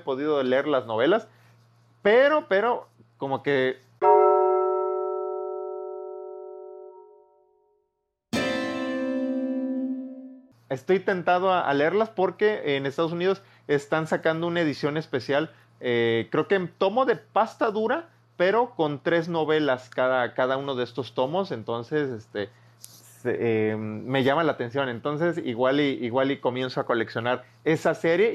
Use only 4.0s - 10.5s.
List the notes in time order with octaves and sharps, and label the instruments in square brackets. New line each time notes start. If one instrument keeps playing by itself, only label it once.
[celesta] F#4 G#4 D5 F#5 A#5 E6
[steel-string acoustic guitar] B3 C4 E4 C5 D5 E5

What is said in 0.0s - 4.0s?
podido leer las novelas, pero, pero, como que